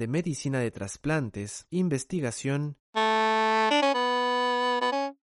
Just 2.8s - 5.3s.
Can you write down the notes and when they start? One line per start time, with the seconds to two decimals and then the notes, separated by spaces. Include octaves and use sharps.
2.96 A3
3.71 D4
3.82 C#4
3.94 B3
4.81 B3
4.92 C#4